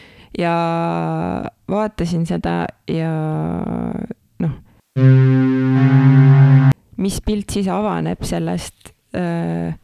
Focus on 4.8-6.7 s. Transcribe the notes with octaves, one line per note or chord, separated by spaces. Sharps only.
C3
C#3